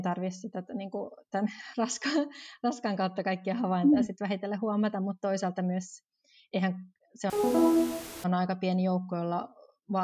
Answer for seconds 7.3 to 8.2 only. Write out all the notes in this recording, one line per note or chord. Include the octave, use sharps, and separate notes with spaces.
G#4
B3
E4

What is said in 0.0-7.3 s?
tarvitse sitä niin kuin tämän raskaan, raskaan kautta kaikkia havaintoja mm. sitten vähitellen huomata, mutta toisaalta myös eihän se